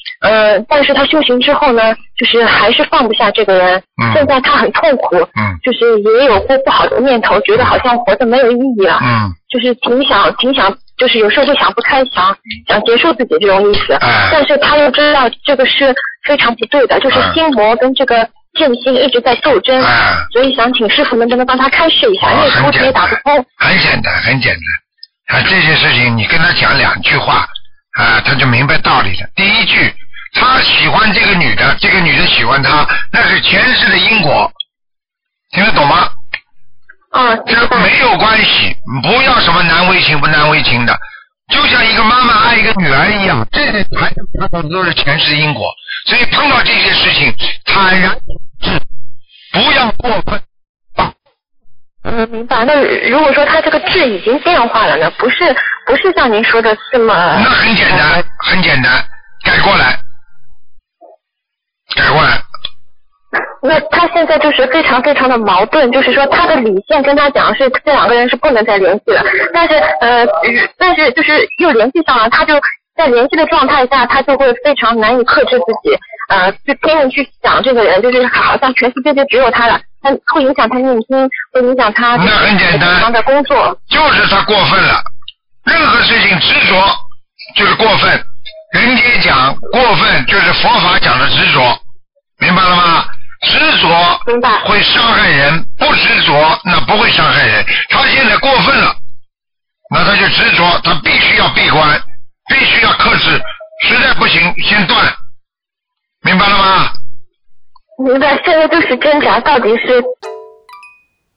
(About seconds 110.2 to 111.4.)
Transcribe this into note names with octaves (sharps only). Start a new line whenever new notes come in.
G4 A4 D#5 F5 B5
B5 D6
D#7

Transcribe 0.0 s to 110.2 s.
呃，但是他修行之后呢，就是还是放不下这个人。嗯。现在他很痛苦，嗯。就是也有过不好的念头，觉得好像活着没有意义了。嗯，就是挺想挺想，就是有时候就想不开，想想结束自己这种意思。哎。但是他又知道这个是非常不对的，就是哎。心魔跟这个剑心一直在斗争，啊所以想请师傅能不能帮他开示一下，哦因为打不通。很简单，很简单。啊，这些事情你跟他讲两句话，啊，他就明白道理了。第一句，他喜欢这个女的，这个女的喜欢他，那是前世的因果，听得懂吗？啊，这。没有关系，不要什么难为情不难为情的，就像一个妈妈爱一个女儿一样，这些谈谈到的都是前世因果，所以碰到这些事情，坦然治，不要过分。嗯，明白。那如果说他这个痣已经变化了呢？不是不是像您说的这么。那很简单呃，很简单，改过来，改过来。那他现在就是非常非常的矛盾，就是说他的理性跟他讲是这两个人是不能再联系了，但是呃，但是就是又联系上了，他就在联系的状态下，他就会非常难以克制自己，呃，就拼命去想这个人，就是好像全世界就只有他了，他会影响他念经，会影响他那很简单平常的工作。就是他过分了，任何事情执着就是过分。人家讲过分就是佛法讲的执着，明白了吗？执着明白会伤害人，不执着那不会伤害人。他现在过分了，那他就执着，他必须要闭关，必须要克制，实在不行先断，明白了吗？明白，现在就是挣扎，到底是